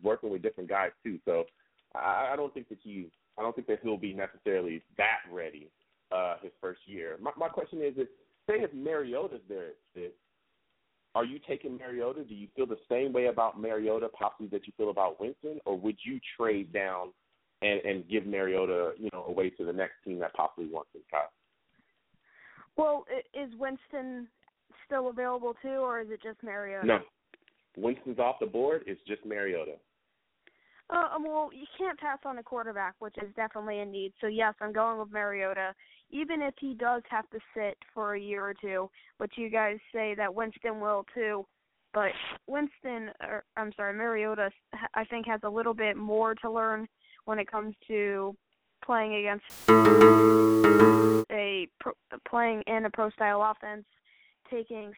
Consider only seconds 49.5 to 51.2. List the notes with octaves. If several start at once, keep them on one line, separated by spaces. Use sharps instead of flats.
A2
G#2
A2
G#2
A2